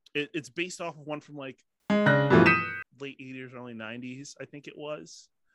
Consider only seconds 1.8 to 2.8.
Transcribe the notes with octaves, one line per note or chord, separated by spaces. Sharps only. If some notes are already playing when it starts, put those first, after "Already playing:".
G#3
C#3 D4 F#6 A#6
G2 B2 E3 F3 A3 F4
D#6 G6 B6 C#7 D#7 E7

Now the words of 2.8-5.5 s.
late '80s, early '90s, I think it was.